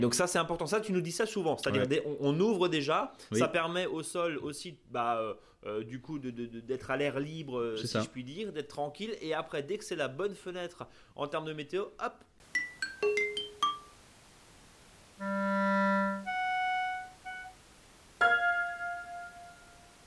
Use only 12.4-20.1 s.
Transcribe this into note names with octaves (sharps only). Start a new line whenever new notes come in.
B6
G6
G#4
C7
G7
D6
G3
F#5
F#5
F5 F6 G#6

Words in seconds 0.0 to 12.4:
donc ça c'est important. Ça, tu nous dis ça souvent. C'est-à-dire, Ouais. on, on ouvre déjà. Oui. Ça permet au sol aussi, bah, euh, euh, du coup, de- de- de- d'être à l'air libre, si ça. je puis dire, d'être tranquille. Et après, dès que c'est la bonne fenêtre en termes de météo, hop, on